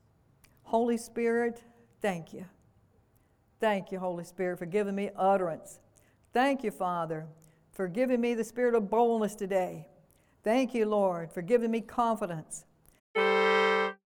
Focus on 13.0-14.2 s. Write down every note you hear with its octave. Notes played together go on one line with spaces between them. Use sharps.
G3 G4 A4 C5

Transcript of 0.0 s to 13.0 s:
Holy Spirit, thank you. Thank you, Holy Spirit, for giving me utterance. Thank you, Father, for giving me the spirit of boldness today. Thank you, Lord, for giving me confidence.